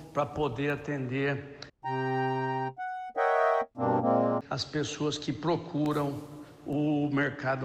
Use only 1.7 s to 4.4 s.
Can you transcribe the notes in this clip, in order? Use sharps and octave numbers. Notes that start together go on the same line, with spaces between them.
C3 G5 A#5
F#5
A#4 C#5 D#5 E5 F#5 G5
G2 B2 A#3 C4 D4
A#2 G#3 A#3 C4